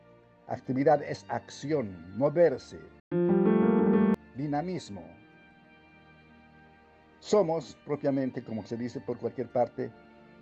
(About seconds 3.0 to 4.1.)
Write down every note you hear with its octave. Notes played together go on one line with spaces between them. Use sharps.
F3
G3
A3
A#3
A3
G3
A3